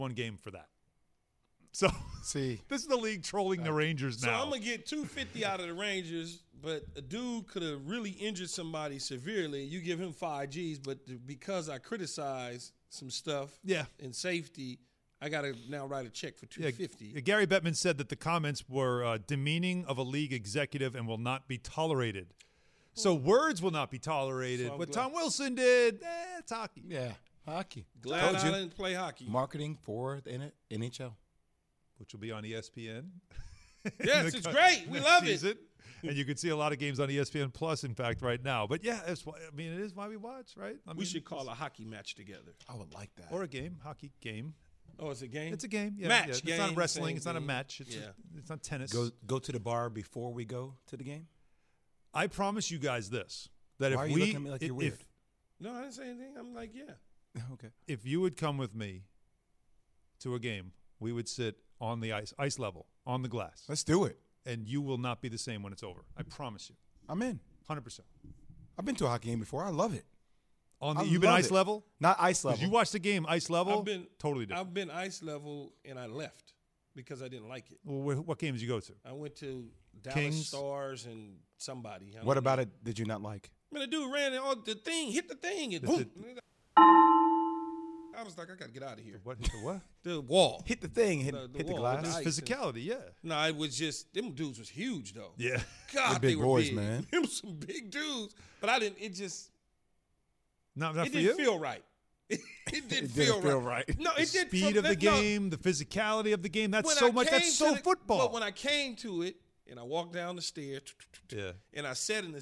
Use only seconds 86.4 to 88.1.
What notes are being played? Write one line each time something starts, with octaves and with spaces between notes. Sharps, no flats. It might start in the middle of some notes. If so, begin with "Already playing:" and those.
D#4 E4 A5 C6 E6